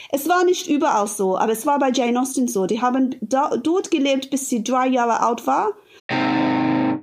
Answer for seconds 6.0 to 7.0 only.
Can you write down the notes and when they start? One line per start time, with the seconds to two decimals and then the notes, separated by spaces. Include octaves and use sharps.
6.11 G#2 C3